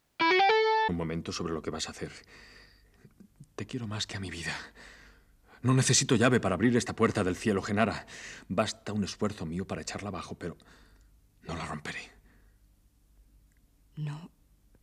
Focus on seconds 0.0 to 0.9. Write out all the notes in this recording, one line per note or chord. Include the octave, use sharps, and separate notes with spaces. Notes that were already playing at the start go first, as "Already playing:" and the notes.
E4
F#4
G4
A4